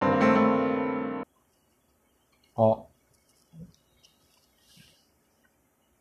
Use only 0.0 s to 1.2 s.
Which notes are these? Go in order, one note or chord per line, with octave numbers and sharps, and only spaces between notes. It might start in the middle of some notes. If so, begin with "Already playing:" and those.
G2 D#3 C4
A#3
A3 C4
A3 C4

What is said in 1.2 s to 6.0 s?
あ。